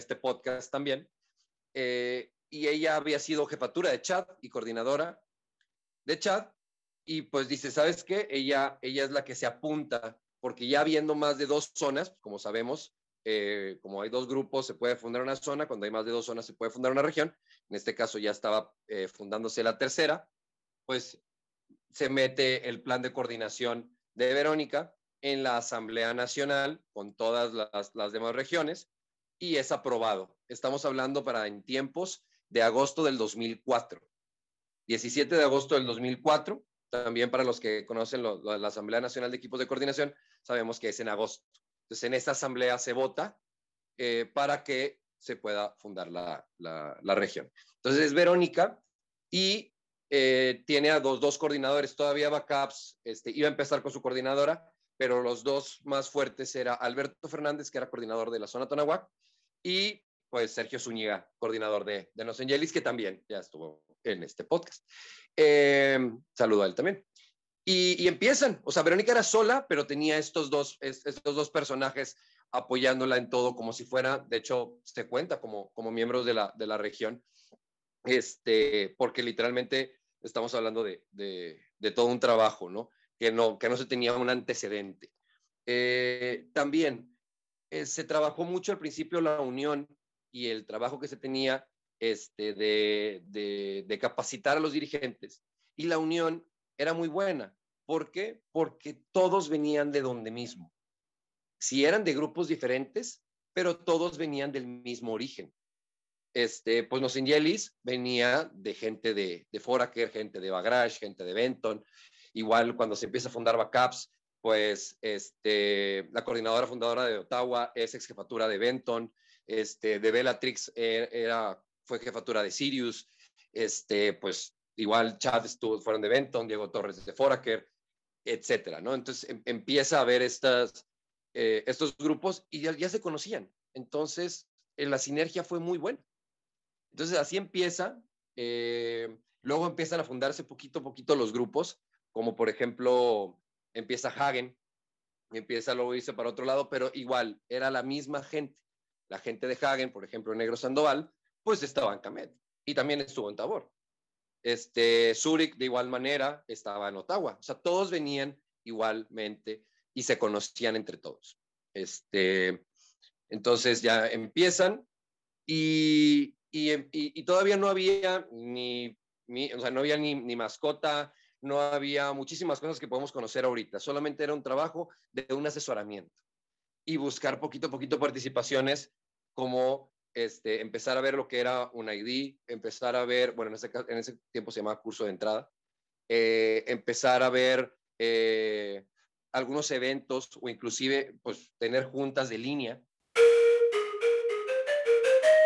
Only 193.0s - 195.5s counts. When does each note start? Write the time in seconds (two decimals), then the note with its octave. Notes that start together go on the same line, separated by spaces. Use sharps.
193.17 A#4
193.73 G#4
194.01 A#4
194.29 G#4
194.47 C5
194.67 D5
194.85 A#4
195.04 C5
195.23 D#5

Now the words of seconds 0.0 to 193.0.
este podcast también. Eh, y ella había sido jefatura de chat y coordinadora de chat y pues dice, ¿sabes qué? Ella, ella es la que se apunta, porque ya habiendo más de dos zonas, como sabemos, eh, como hay dos grupos, se puede fundar una zona, cuando hay más de dos zonas se puede fundar una región, en este caso ya estaba eh, fundándose la tercera, pues se mete el plan de coordinación de Verónica en la Asamblea Nacional con todas las, las demás regiones y es aprobado. Estamos hablando para en tiempos de agosto del 2004. 17 de agosto del 2004 también para los que conocen la Asamblea Nacional de Equipos de Coordinación, sabemos que es en agosto. Entonces, en esta asamblea se vota eh, para que se pueda fundar la, la, región. Entonces, es Verónica y eh, tiene a dos, dos coordinadores. Todavía backups, este, iba a empezar con su coordinadora, pero los dos más fuertes era Alberto Fernández, que era coordinador de la zona Tonahuac, y pues Sergio Zúñiga, coordinador de, de Nos Angelis, que también ya estuvo en este podcast. Eh, saludo a él también. Y, empiezan, o sea, Verónica era sola, pero tenía estos dos, estos dos personajes apoyándola en todo, como si fuera, de hecho, se cuenta como, como miembros de la, de la región, este, porque literalmente estamos hablando de, de, todo un trabajo, ¿no? Que, ¿no? que no se tenía un antecedente. Eh, también eh, se trabajó mucho al principio la unión y el trabajo que se tenía este, de, capacitar a los dirigentes. Y la unión era muy buena. ¿Por qué? Porque todos venían de donde mismo. Si eran de grupos diferentes, pero todos venían del mismo origen. Este, pues los Ingelis venía de gente de, de Foraker, gente de Bagrash, gente de Benton. Igual cuando se empieza a fundar Backups, pues este, la coordinadora fundadora de Ottawa es ex jefatura de Benton, este, de Bellatrix eh, era fue jefatura de Sirius, este, pues igual Chad estuvo, fueron de Benton, Diego Torres de Foraker, etcétera, ¿no? Entonces em, empieza a ver estas, eh, estos grupos y ya, se conocían. Entonces, eh, la sinergia fue muy buena. Entonces, así empieza. Eh, luego empiezan a fundarse poquito a poquito los grupos, como por ejemplo, empieza Hagen, empieza luego irse para otro lado, pero igual, era la misma gente. La gente de Hagen, por ejemplo, Negro Sandoval, pues estaba en Camet y también estuvo en Tabor. Este, Zurich, de igual manera, estaba en Ottawa. O sea, todos venían igualmente y se conocían entre todos. Este, entonces ya empiezan y, y, todavía no había ni, o sea, no había ni, ni mascota, no había muchísimas cosas que podemos conocer ahorita. Solamente era un trabajo de un asesoramiento y buscar poquito a poquito participaciones como este, empezar a ver lo que era un ID, empezar a ver, bueno, en ese, en ese tiempo se llamaba curso de entrada, eh, empezar a ver eh, algunos eventos o inclusive pues tener juntas de línea.